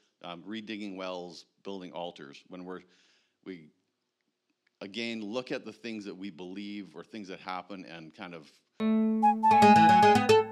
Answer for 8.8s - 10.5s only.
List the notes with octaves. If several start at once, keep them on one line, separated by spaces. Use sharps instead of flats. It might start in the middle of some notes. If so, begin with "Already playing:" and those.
Already playing: A3
G#5
A5
A3 G#5
G#3
E3
F#3
G#3
B3
A4